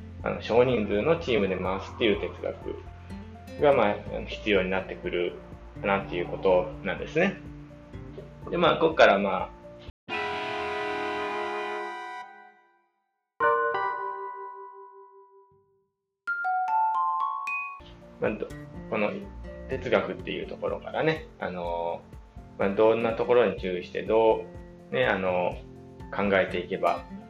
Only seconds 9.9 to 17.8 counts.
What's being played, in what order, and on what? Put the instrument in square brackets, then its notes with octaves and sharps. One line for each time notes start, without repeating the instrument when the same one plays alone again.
[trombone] G#3 [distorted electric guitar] F4 E5 [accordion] F#5 G5 B5
[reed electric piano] A#4 D5 [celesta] C6 F#6
[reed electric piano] G4 B5
[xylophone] F6
F#5
A5
C6
C#6
D#7